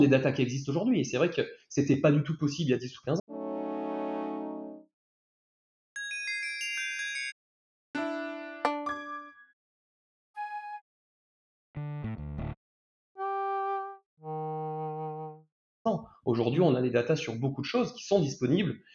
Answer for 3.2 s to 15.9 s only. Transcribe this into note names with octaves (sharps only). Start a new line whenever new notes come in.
F#3 A3 C#4 D#4
G#6
D#7
C7
D7
F7
G6
G#6
C#7
D4 E4
D4
D6 G#6
G#5
D3
A2
D2
D1
G4
D#3